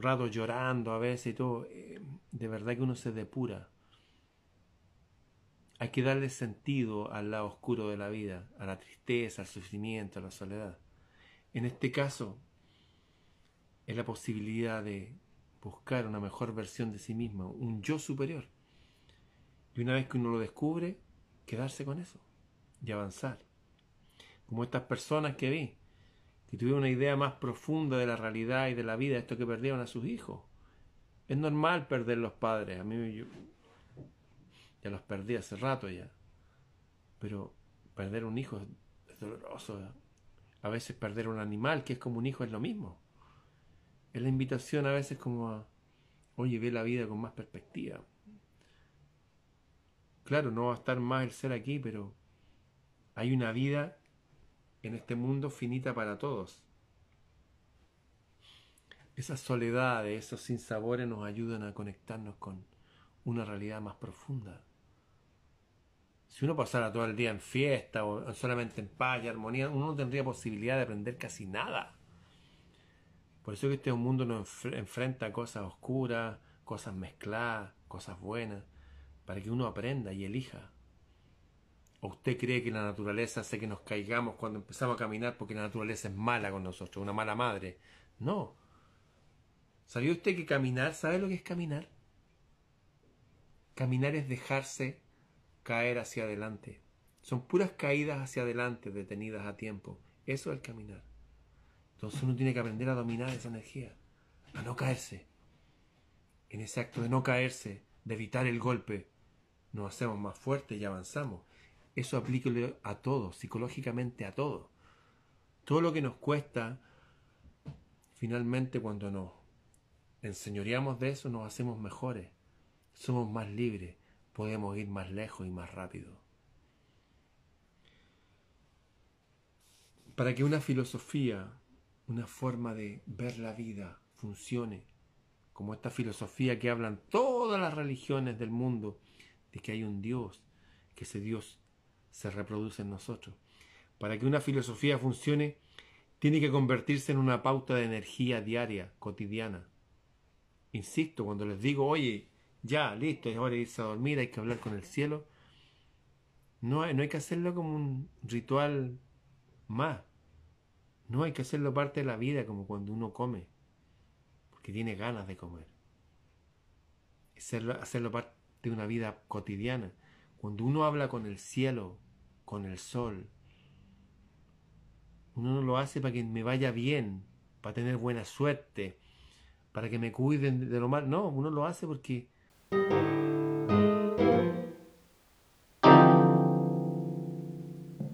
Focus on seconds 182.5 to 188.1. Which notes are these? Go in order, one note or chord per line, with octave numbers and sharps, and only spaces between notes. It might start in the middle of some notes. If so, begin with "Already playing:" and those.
G3 D#5
A2 D3 D#4 E4 G4
G#3 A3 D#5
E3 G3 A#3 E4
F3
D3 E3 F3 C4 D#4 G4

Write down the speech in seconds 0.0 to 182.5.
rato llorando a veces y todo, eh, de verdad que uno se depura. Hay que darle sentido al lado oscuro de la vida, a la tristeza, al sufrimiento, a la soledad. En este caso, es la posibilidad de buscar una mejor versión de sí mismo, un yo superior. Y una vez que uno lo descubre, quedarse con eso y avanzar. Como estas personas que vi, que tuvieron una idea más profunda de la realidad y de la vida, esto que perdieron a sus hijos. Es normal perder los padres. A mí yo, ya los perdí hace rato ya. Pero perder un hijo es doloroso. A veces perder un animal, que es como un hijo, es lo mismo. Es la invitación a veces como a, oye, ve la vida con más perspectiva. Claro, no va a estar más el ser aquí, pero hay una vida en este mundo finita para todos. Esas soledades, esos sinsabores nos ayudan a conectarnos con una realidad más profunda. Si uno pasara todo el día en fiesta o solamente en paz y armonía, uno no tendría posibilidad de aprender casi nada. Por eso que este mundo nos enfrenta cosas oscuras, cosas mezcladas, cosas buenas para que uno aprenda y elija. ¿O usted cree que la naturaleza hace que nos caigamos cuando empezamos a caminar porque la naturaleza es mala con nosotros, una mala madre? No. ¿Sabía usted que caminar, sabe lo que es caminar? Caminar es dejarse caer hacia adelante. Son puras caídas hacia adelante, detenidas a tiempo. Eso es el caminar. Entonces uno tiene que aprender a dominar esa energía, a no caerse. En ese acto de no caerse, de evitar el golpe, nos hacemos más fuertes y avanzamos. Eso aplica a todo, psicológicamente a todo. Todo lo que nos cuesta, finalmente cuando nos enseñoreamos de eso, nos hacemos mejores, somos más libres, podemos ir más lejos y más rápido. Para que una filosofía, una forma de ver la vida funcione, como esta filosofía que hablan todas las religiones del mundo, de que hay un Dios, que ese Dios se reproduce en nosotros. Para que una filosofía funcione, tiene que convertirse en una pauta de energía diaria, cotidiana. Insisto, cuando les digo, oye, ya, listo, es hora de irse a dormir, hay que hablar con el cielo, no hay, no hay que hacerlo como un ritual más. No hay que hacerlo parte de la vida, como cuando uno come, porque tiene ganas de comer. Hacerlo, hacerlo parte de una vida cotidiana. Cuando uno habla con el cielo, con el sol, uno no lo hace para que me vaya bien, para tener buena suerte, para que me cuiden de lo mal. No, uno lo hace porque